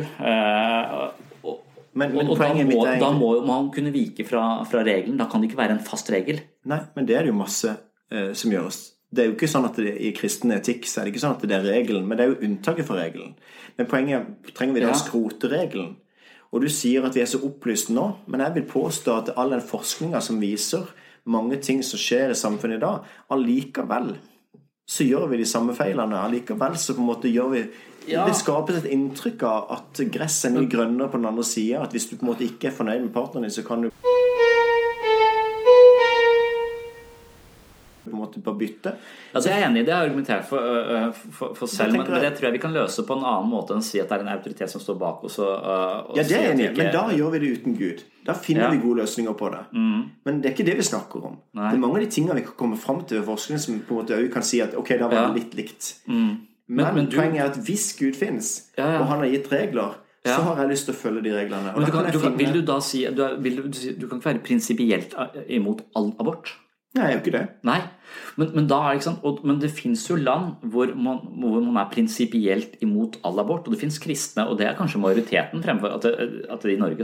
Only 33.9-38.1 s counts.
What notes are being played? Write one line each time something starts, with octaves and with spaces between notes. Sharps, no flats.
B4
A#4
A4
B4
A#4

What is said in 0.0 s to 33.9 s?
Eh, og, Men, men og, da, må, er da må man kunne vike fra, fra regelen. Da kan det ikke være en fast regel. Nei, men det er det jo masse eh, som gjøres. Det er jo ikke sånn at det, I kristen etikk så er det ikke sånn at det er regelen, men det er jo unntaket for regelen. Men poenget er, trenger vi da å skrote regelen? Og du sier at vi er så opplyst nå, men jeg vil påstå at all den forskninga som viser mange ting som skjer i samfunnet i dag, allikevel så gjør vi de samme feilene. Allikevel så på en måte gjør vi Ja. Det skapes et inntrykk av at gress er mye grønnere på den andre sida. At hvis du på en måte ikke er fornøyd med partneren din, så kan du